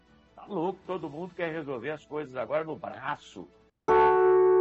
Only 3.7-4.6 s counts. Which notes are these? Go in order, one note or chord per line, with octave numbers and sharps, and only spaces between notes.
F#4 A4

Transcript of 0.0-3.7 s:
Tá louco, todo mundo quer resolver as coisas agora no braço,